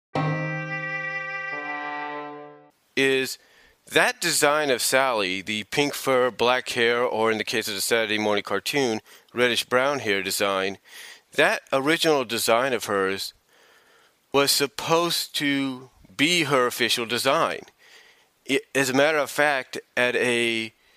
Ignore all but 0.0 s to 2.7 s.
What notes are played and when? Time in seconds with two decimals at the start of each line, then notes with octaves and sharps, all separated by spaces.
0.15 D#3 C4 G4
1.53 D3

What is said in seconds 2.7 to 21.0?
is that design of Sally, the pink fur, black hair, or in the case of the Saturday morning cartoon, reddish brown hair design, that original design of hers was supposed to be her official design. As a matter of fact, at a